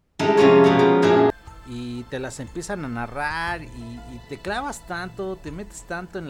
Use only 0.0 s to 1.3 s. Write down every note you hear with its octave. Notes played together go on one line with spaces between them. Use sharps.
G3 G#3 D#4 E4 A4 A#5
F2 C3 C#4 F4 C#5
B2 B3 G#4 A#5
F3
F#2 A#2 D4 E4 G#4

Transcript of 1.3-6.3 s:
y te las empiezan a narrar y, y te clavas tanto, te metes tanto en